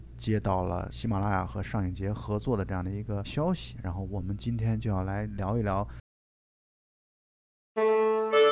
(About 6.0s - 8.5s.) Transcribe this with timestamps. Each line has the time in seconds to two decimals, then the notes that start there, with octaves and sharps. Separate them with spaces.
7.77 A3
8.33 A4 D5